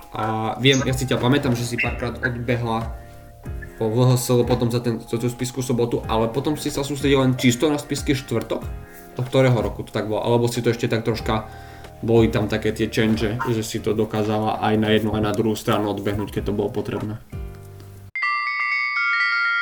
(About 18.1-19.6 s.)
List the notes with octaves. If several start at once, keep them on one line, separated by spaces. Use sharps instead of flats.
C7
D6 B6
C#7
D6 C7
C#7
F6 C#7
A#6
B6
F6
A#6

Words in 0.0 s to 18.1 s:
a viem, ja si ťa pamätám, že si párkrát odbehla po VHS, potom za, ten, za tú spisku sobotu, ale potom si sa sústredil len čisto na spisky štvrtok? Do ktorého roku to tak bolo? Alebo si to ešte tak troška, boli tam také tie change, že si to dokázala aj na jednu aj na druhú stranu odbehnúť, keď to bolo potrebné?